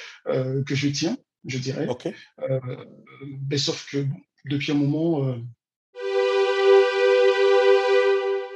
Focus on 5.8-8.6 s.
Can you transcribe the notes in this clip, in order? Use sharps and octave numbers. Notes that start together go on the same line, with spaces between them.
G4 B4